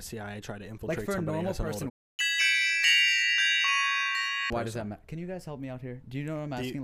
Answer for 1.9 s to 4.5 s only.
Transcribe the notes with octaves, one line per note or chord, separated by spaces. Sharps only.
G#6 B6 E7 F#7
G6 G#6 C#7 D7 E7 F#7
A#6 B6 C#7 F7 F#7
G6 G#6
C#6 D#7
A#6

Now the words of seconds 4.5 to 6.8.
Why does that matter? Can you guys help me out here? Do you know what I'm Do you- asking?